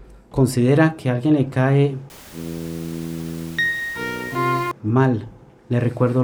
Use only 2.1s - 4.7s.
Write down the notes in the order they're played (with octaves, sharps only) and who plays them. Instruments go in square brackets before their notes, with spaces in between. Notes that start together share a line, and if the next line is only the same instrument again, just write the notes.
[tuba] E2
[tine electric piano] A#6
[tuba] B1 [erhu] A#4
[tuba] C3 [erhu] F4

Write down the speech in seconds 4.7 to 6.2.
mal, le recuerdo